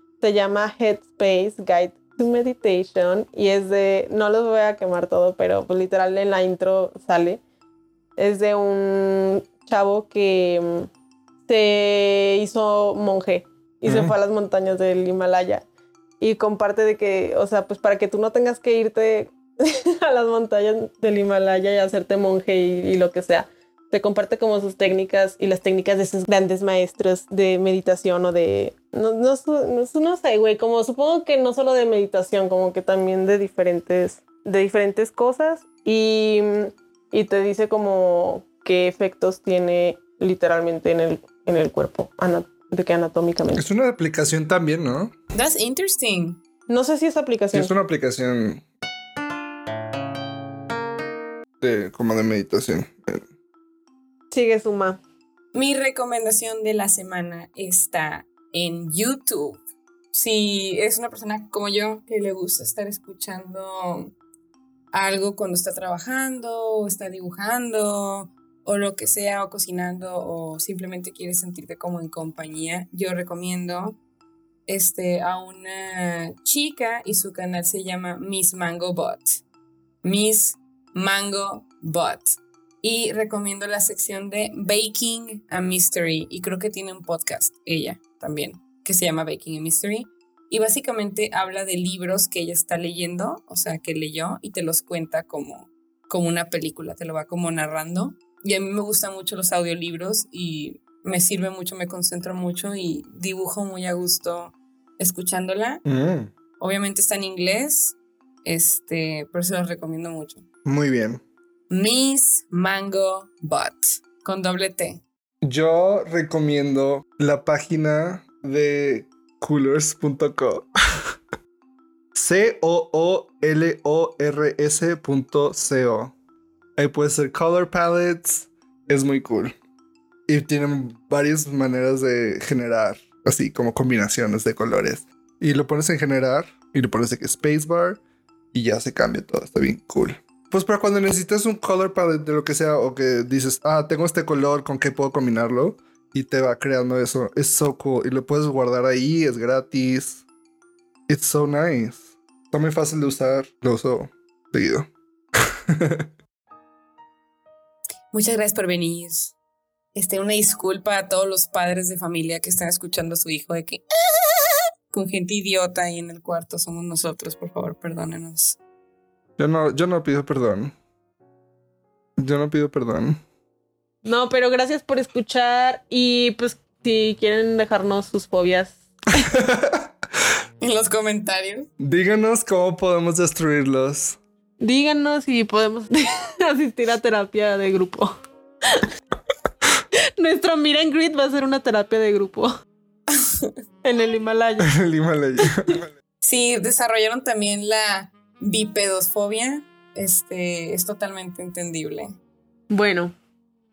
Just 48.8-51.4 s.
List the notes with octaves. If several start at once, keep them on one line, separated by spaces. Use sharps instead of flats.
F#5
D4
F4
A2
C#3
G5
A#3
D#4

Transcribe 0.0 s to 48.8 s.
Se llama Headspace Guide to Meditation y es de, no los voy a quemar todo, pero pues literal en la intro sale. Es de un chavo que mm, se hizo monje y se fue a las montañas del Himalaya y comparte de que, o sea, pues para que tú no tengas que irte a las montañas del Himalaya y hacerte monje y, y lo que sea, te comparte como sus técnicas y las técnicas de esos grandes maestros de meditación o de, no, no, no, no sé, güey, como supongo que no solo de meditación, como que también de diferentes, de diferentes cosas y, y te dice como qué efectos tiene literalmente en el, en el cuerpo, de que anatómicamente. Es una aplicación también, ¿no? That's interesting. No sé si esa aplicación Es una aplicación